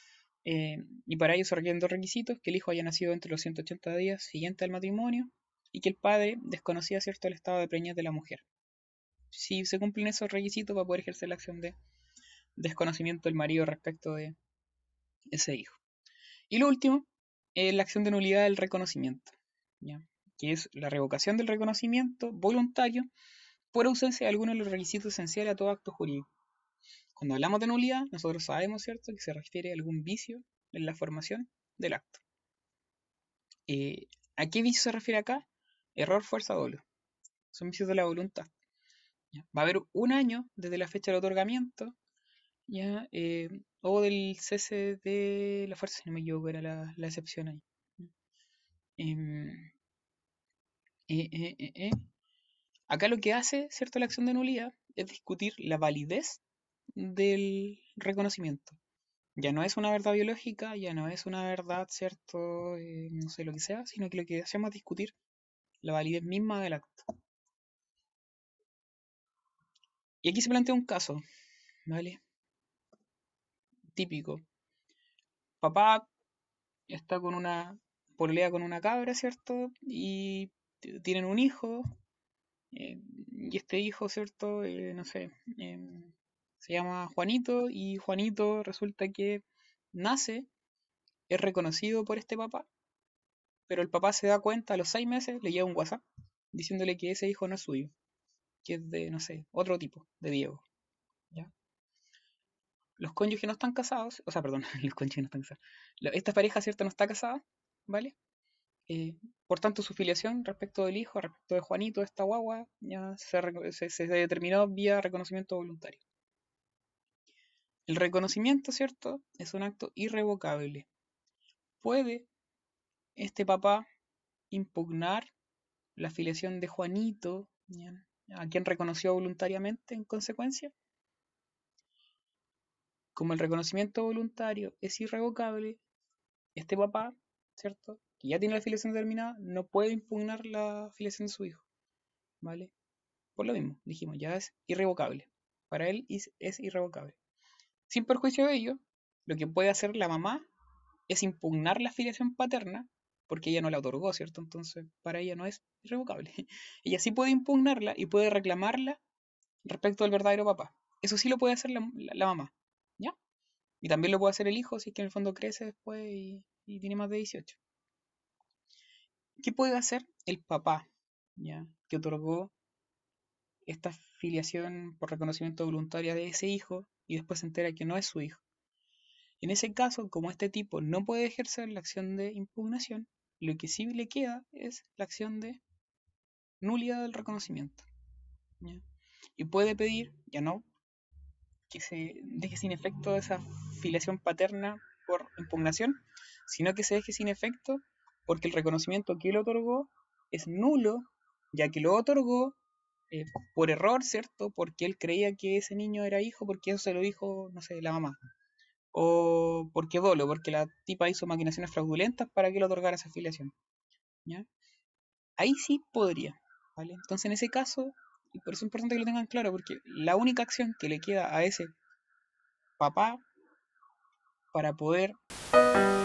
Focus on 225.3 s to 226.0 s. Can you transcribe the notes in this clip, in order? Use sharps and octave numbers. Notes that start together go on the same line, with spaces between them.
B3 D#5
G3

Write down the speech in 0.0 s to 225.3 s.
Eh, y para ello se requieren dos requisitos, que el hijo haya nacido entre los 180 días siguientes al matrimonio y que el padre desconocía, ¿cierto?, el estado de preñez de la mujer. Si se cumplen esos requisitos va a poder ejercer la acción de desconocimiento del marido respecto de ese hijo. Y lo último, es la acción de nulidad del reconocimiento. ¿ya? que es la revocación del reconocimiento voluntario por ausencia de alguno de los requisitos esenciales a todo acto jurídico. Cuando hablamos de nulidad, nosotros sabemos, ¿cierto?, que se refiere a algún vicio en la formación del acto. Eh, ¿A qué vicio se refiere acá? Error, fuerza, dolo. Son vicios de la voluntad. Va a haber un año desde la fecha del otorgamiento ¿ya? Eh, o del cese de la fuerza, si no me equivoco, era la, excepción ahí. Em, Eh, eh. Acá lo que hace, ¿cierto? La acción de nulidad es discutir la validez del reconocimiento. Ya no es una verdad biológica, ya no es una verdad, ¿cierto? No sé lo que sea, sino que lo que hacemos es discutir la validez misma del acto. Y aquí se plantea un caso, ¿vale? Típico. Papá está con una pololea con una cabra, ¿cierto? Y tienen un hijo. eh, y este hijo, ¿cierto? Eh, no sé. em, se llama Juanito. Y Juanito resulta que nace, es reconocido por este papá. Pero el papá se da cuenta a los seis meses, le llega un WhatsApp diciéndole que ese hijo no es suyo. Que es de, no sé, otro tipo, de Diego. ¿Ya? Los cónyuges no están casados, o sea, perdón, los cónyuges no están casados. Esta pareja, ¿cierto? No está casada, ¿vale? Eh, por tanto, su filiación respecto del hijo, respecto de Juanito, esta guagua, ya se, se- se determinó vía reconocimiento voluntario. El reconocimiento, ¿cierto? Es un acto irrevocable. ¿Puede este papá impugnar la filiación de Juanito, a quien reconoció voluntariamente en consecuencia? Como el reconocimiento voluntario es irrevocable, este papá, ¿cierto? Que ya tiene la filiación determinada, no puede impugnar la filiación de su hijo, ¿vale? Por lo mismo, dijimos, ya es irrevocable. Para él es, irrevocable. Sin perjuicio de ello, lo que puede hacer la mamá es impugnar la filiación paterna, porque ella no la otorgó, ¿cierto? Entonces, para ella no es irrevocable. ella sí puede impugnarla y puede reclamarla respecto al verdadero papá. Eso sí lo puede hacer la, mamá, ¿ya? Y también lo puede hacer el hijo si es que en el fondo crece después y, y tiene más de 18. ¿Qué puede hacer el papá, ¿ya? Que otorgó esta filiación por reconocimiento voluntario de ese hijo y después se entera que no es su hijo. En ese caso, como este tipo no puede ejercer la acción de impugnación, lo que sí le queda es la acción de nulidad del reconocimiento. Y puede pedir, ya no, que se deje sin efecto esa filiación paterna por impugnación, sino que se deje sin efecto porque el reconocimiento que él otorgó es nulo, ya que lo otorgó eh, por error, ¿cierto? Porque él creía que ese niño era hijo, porque eso se lo dijo, no sé, la mamá. O porque dolo, porque la tipa hizo maquinaciones fraudulentas para que le otorgara esa afiliación. Ahí sí podría, ¿vale? Entonces en ese caso, y por eso es importante que lo tengan claro, porque la única acción que le queda a ese papá para poder